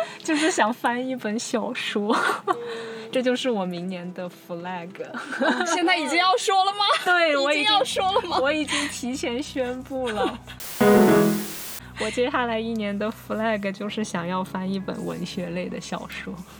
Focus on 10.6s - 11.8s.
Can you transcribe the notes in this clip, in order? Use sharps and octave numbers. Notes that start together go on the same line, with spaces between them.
G#3 B3
F#3 A3
E3 G#3